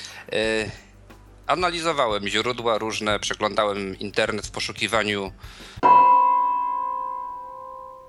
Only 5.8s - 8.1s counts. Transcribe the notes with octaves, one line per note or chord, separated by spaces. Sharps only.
C5 G#5 B5 C#6